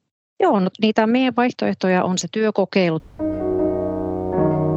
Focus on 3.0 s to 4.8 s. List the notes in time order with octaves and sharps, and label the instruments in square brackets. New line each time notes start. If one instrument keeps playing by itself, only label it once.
[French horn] F#2 [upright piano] D#4
[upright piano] F#4
D#4
F#3
D#3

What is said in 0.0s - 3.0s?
Joo, no, niitä meidän vaihtoehtoja on se työkokeilu,